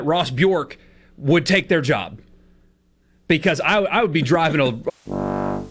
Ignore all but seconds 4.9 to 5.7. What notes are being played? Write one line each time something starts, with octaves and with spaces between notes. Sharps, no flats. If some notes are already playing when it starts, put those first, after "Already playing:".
G1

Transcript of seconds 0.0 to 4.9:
Ross Bjork would take their job. Because I, I would be driving a,